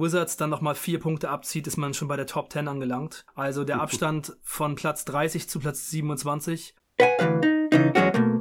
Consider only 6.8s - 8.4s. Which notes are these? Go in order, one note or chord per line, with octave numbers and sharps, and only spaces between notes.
B4 F#5 G#5
D2 E3 F3 B4 F5
D#4
C#3 E3 D#4
E2 F#3 G#3 C#4 F#4
B2 A3 A#3